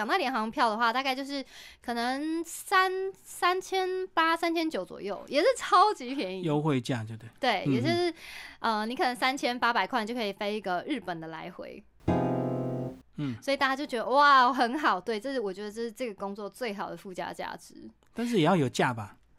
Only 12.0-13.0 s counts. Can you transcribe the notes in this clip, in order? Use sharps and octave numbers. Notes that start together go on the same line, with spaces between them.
C3 F3 B3 D#4 G#4